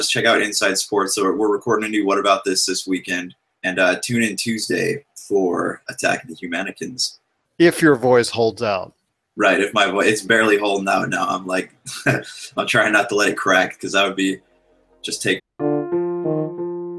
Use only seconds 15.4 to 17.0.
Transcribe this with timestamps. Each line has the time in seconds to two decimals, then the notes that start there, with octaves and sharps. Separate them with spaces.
15.59 D3 F4
15.92 F3
16.25 D#3 F3
16.58 F3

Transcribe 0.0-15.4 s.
just check out Inside Sports. So we're recording a new What About This this weekend, and uh, tune in Tuesday for Attack of the Humanicans. If your voice holds out. Right. If my voice, it's barely holding out now. I'm like, I'm trying not to let it crack because that would be just take